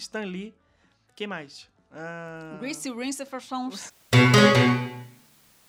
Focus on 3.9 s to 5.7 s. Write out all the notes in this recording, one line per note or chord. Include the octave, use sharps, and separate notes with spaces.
B2
G#3 C#4
B2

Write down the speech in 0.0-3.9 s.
Stan Lee. Quem mais? Ah, Reese Witherspoon.